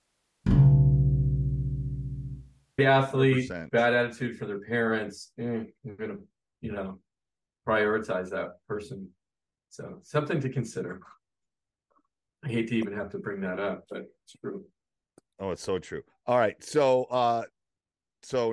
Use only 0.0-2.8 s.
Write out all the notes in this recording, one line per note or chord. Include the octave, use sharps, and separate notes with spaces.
B1 C#3